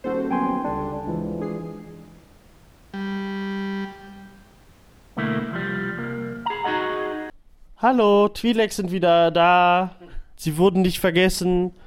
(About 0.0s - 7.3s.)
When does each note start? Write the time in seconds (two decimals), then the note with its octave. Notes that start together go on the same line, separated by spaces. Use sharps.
0.04 D#1 F#4 A4 C5
0.31 F#3 B3 G5 G#5 C6
0.65 C#2 D3 G3 D4
1.07 E3 F3 G#3
1.40 D4 G#4 C7
2.94 G3
5.17 B1 D3 A3 A#3 E4
5.51 C2 F3 G3
5.97 C2 A#3
6.46 G#4 A#5
6.64 D#4 F#4 G#4 D#5 F#5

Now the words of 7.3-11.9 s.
Hallo, Twi'leks sind wieder da. Sie wurden nicht vergessen